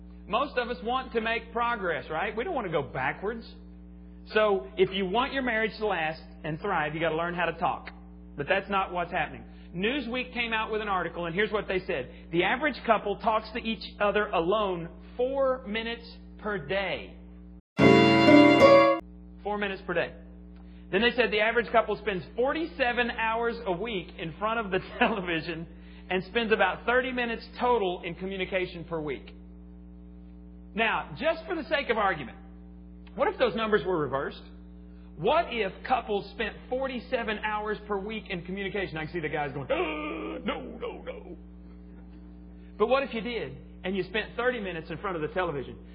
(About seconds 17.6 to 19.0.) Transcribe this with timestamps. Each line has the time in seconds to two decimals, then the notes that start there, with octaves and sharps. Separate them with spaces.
17.79 G2 C#3 A3 E4 F5
18.27 D4
18.60 C#5 D5